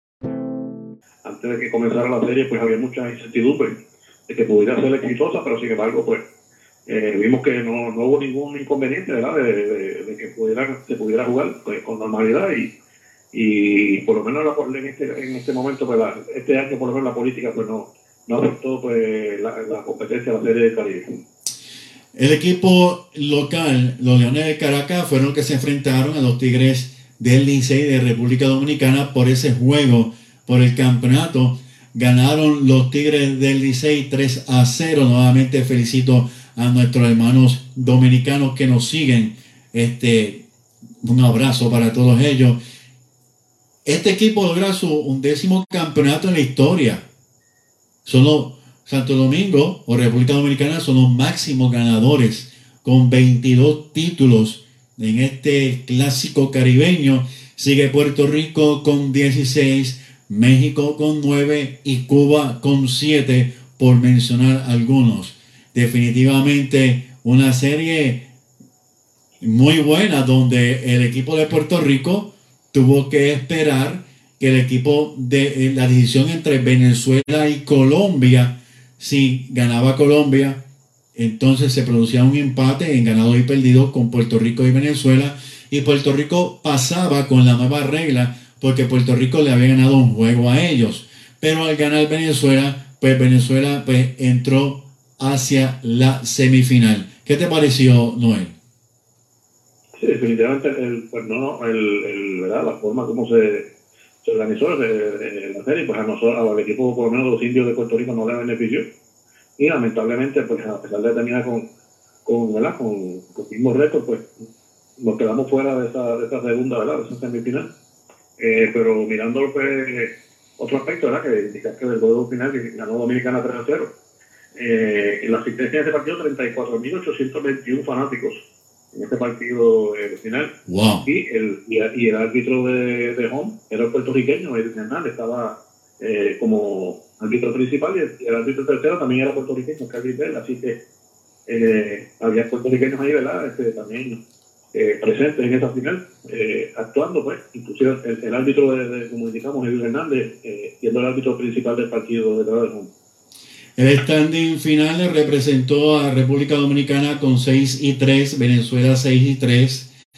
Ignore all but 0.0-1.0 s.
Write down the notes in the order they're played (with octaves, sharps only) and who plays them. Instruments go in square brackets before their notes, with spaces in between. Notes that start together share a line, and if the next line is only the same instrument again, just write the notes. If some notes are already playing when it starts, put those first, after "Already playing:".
[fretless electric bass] C3 E3 A3 [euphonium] C4